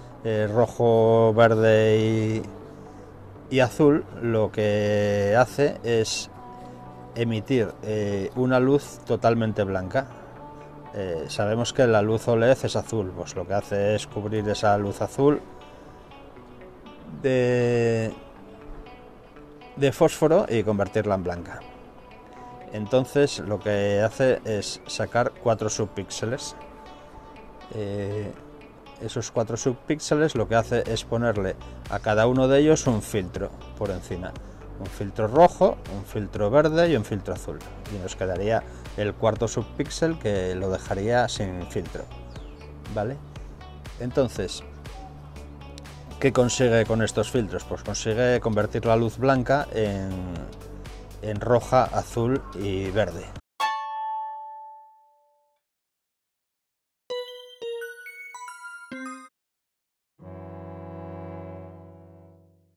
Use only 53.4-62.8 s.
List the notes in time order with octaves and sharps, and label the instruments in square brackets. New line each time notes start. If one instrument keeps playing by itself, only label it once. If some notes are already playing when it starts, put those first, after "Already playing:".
[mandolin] D5 A5 C#6
[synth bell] B4
G7
A#4
F#6
C#7
B5
F6
C4
D#6
[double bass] F#2 E3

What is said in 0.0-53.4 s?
eh, rojo, verde y, azul, lo que hace es emitir eh, una luz totalmente blanca. Eh, sabemos que la luz OLED es azul, pues lo que hace es cubrir esa luz azul de de fósforo y convertirla en blanca. Entonces lo que hace es sacar cuatro subpíxeles. Eh, esos cuatro subpíxeles lo que hace es ponerle a cada uno de ellos un filtro por encima. Un filtro rojo, un filtro verde y un filtro azul. Y nos quedaría el cuarto subpíxel que lo dejaría sin filtro. ¿Vale? Entonces, ¿Qué consigue con estos filtros? Pues consigue convertir la luz blanca en, roja, azul y verde.